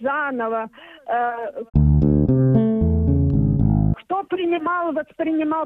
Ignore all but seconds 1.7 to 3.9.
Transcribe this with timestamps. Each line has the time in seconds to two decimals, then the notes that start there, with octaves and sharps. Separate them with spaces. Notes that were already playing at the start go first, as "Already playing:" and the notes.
1.75 D2
2.02 D2
2.28 C3
2.55 A3
2.81 E2
3.08 C#3
3.33 G#1
3.59 G#1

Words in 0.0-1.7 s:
заново. Э,